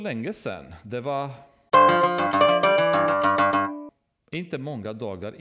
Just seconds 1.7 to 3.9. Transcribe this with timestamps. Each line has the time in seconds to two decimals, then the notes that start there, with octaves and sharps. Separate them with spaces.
1.73 G2 C5
1.88 F3
2.03 F3
2.18 G2
2.33 G2
2.41 D5
2.48 F3
2.63 G3 D5
2.78 E3
2.93 G2
3.08 G2
3.23 G2
3.38 G2
3.53 G2